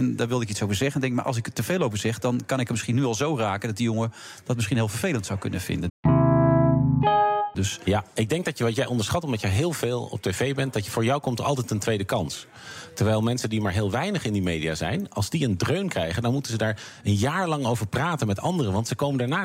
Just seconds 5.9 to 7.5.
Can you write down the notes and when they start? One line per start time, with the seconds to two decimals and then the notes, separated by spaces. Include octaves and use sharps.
6.05 D#2 C3 E4
7.03 G#4 D#5 G#5